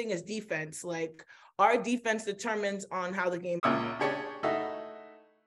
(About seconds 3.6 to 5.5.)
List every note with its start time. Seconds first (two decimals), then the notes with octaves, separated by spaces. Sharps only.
3.63 C#2 A#2 E4 C#5 E5 D#6
3.99 D4 G4 G#4 C#5 A5
4.43 A3 D#4 E4 F#4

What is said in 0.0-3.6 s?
thing is defense. Like our defense determines on how the game